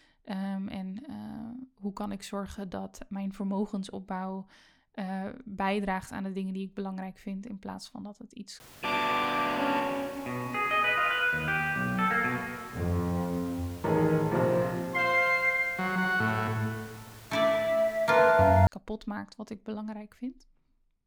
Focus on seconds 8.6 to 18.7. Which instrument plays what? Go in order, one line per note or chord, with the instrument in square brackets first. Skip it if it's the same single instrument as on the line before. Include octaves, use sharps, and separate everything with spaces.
[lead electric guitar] B2 D4 [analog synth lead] D6
[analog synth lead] C#4
[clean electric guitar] B2
G#4
D#5
B4
F4
B4
D#2
G4
B1
A4
A#3
B2
[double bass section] F2
[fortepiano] A1 G#4 [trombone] D#3
[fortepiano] A#1 C3 [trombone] F3
[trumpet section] C5 F5 C6 [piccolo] C7
[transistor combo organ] F#3
F#4
A2
[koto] A3 E4 D5 [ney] E5
[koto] A#3 F4 [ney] B4 [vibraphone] E5 A5 A#5
[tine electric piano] F#2 [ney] F5